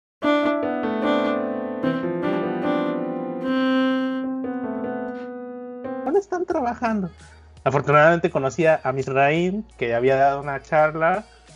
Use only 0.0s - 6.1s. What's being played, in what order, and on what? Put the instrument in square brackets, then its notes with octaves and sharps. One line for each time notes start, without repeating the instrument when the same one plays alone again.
[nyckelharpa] D4 [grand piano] E4
[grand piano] E4
B3
A3
[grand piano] C4 [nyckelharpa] D4
[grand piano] E3 [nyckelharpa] C4
[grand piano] F3
[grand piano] G3 [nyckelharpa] D4
[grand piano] B3
[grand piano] C4 [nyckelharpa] D4
[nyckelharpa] C4
[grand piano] C4
B3
A3
A3
B3
C4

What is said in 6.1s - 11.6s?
¿Dónde están trabajando? Afortunadamente conocí a Misraim, que había dado una charla,